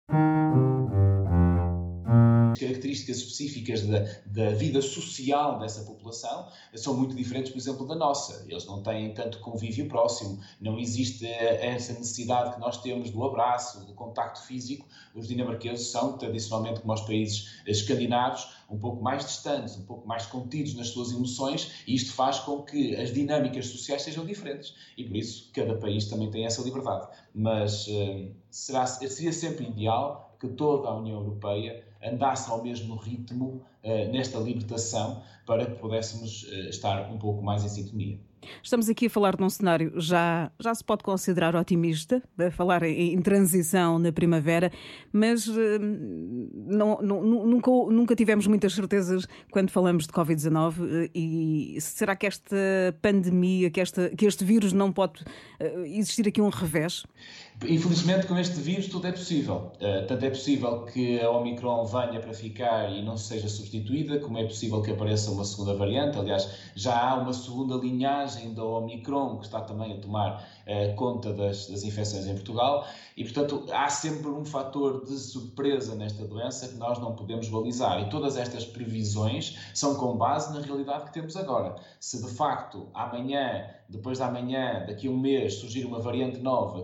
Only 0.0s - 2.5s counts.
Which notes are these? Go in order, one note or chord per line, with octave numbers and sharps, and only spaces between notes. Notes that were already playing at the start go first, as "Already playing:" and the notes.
D#3
C3
G2
F2
A#2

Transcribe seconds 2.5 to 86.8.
características específicas da, da vida social dessa população são muito diferentes, por exemplo, da nossa. Eles não têm tanto convívio próximo, não existe essa necessidade que nós temos do abraço, do contacto físico. Os dinamarqueses são, tradicionalmente, como os países escandinavos, um pouco mais distantes, um pouco mais contidos nas suas emoções, e isto faz com que as dinâmicas sociais sejam diferentes. E por isso, cada país também tem essa liberdade. Mas uh, será, seria sempre ideal que toda a União Europeia andasse ao mesmo ritmo uh, nesta libertação para que pudéssemos uh, estar um pouco mais em sintonia. Estamos aqui a falar de um cenário já, já se pode considerar otimista, a falar em, em transição na primavera, mas uh, não, não, nunca, nunca tivemos muitas certezas quando falamos de Covid-19 e será que esta pandemia, que, esta, que este vírus não pode existir aqui um revés? Infelizmente, com este vírus tudo é possível. Tanto é possível que a Omicron venha para ficar e não seja substituída, como é possível que apareça uma segunda variante. Aliás, já há uma segunda linhagem da Omicron que está também a tomar uh, conta das, das infecções em Portugal. E, portanto, há sempre um fator de surpresa nesta doença que nós não podemos balizar. E todas estas previsões são com base na realidade que temos agora. Se de facto amanhã, depois de amanhã, daqui a um mês, surgir uma variante nova